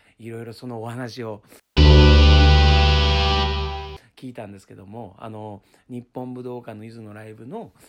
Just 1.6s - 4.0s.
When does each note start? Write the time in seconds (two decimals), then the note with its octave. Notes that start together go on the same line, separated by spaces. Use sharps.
1.78 D2 G4 B4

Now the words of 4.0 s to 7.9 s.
聞いたんですけども、あの、日本武道館の伊豆のライブの、